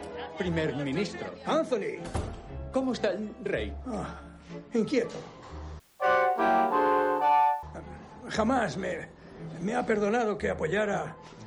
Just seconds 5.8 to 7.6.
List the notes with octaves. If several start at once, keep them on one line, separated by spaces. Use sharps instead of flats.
F#4 G4 C5 D5 F#5
F#3 G3 A#3 E4 G4
D3 F#4 G#4 C5 A5 C6
D5 F#5 A5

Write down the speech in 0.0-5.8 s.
Primer ministro. Anthony. ¿Cómo está el rey? Ah, inquieto.